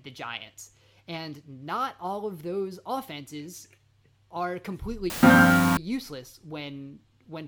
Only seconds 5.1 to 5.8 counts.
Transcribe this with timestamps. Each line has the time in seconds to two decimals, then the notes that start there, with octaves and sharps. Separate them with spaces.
5.23 G2 F3 C4 F6
5.30 G6
5.38 F6